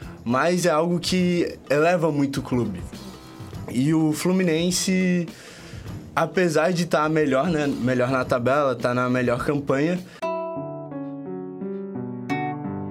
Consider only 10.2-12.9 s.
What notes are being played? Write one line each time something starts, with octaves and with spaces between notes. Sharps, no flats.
F#3 E4
D3
C#4
F#3
G3
B2
D3 F#4
G2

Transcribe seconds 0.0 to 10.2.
Mas é algo que eleva muito o clube. E o Fluminense, apesar de estar melhor, né, melhor na tabela, tá na melhor campanha,